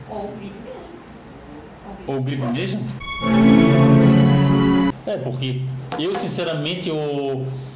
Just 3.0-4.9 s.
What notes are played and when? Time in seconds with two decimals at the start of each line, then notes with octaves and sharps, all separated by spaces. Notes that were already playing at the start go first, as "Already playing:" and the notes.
Already playing: C#6
3.19 C3 E3 A3 C#4
3.58 C#3 F3 A3
3.98 C#3 F#3 B5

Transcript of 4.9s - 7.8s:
É, porque eu, sinceramente, o,